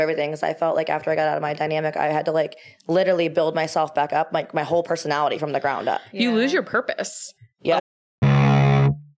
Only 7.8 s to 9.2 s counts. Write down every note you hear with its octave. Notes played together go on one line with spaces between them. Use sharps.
C#2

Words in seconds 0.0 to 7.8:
everything. Because I felt like after I got out of my dynamic, I had to like literally build myself back up, like my whole personality from the ground up. You lose your purpose Yeah.